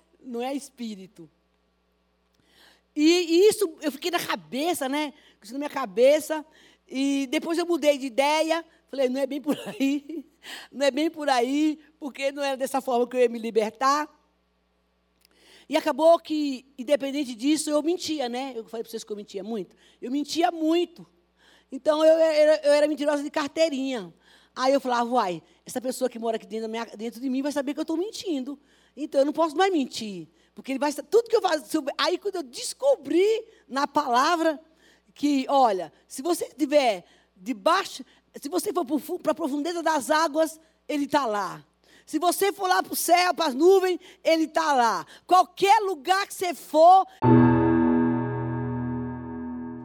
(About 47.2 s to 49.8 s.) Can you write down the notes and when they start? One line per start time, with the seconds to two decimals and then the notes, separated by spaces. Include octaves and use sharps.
47.22 E2 B2 A5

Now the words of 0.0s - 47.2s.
Não é espírito. E, e isso eu fiquei na cabeça, né? Isso na minha cabeça. E depois eu mudei de ideia. Falei, não é bem por aí. Não é bem por aí, porque não era dessa forma que eu ia me libertar. E acabou que, independente disso, eu mentia, né? Eu falei para vocês que eu mentia muito. Eu mentia muito. Então, eu era, eu era mentirosa de carteirinha. Aí eu falava, uai, essa pessoa que mora aqui dentro, minha, dentro de mim vai saber que eu estou mentindo. Então, eu não posso mais mentir. Porque ele vai tudo que eu faço. Aí, quando eu descobri na palavra que, olha, se você estiver debaixo, se você for para a profundeza das águas, ele está lá. Se você for lá para o céu, para as nuvens, Ele está lá. Qualquer lugar que você for,